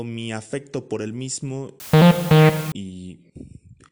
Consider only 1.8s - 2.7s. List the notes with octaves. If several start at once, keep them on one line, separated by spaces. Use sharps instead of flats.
D#3
F3
D#3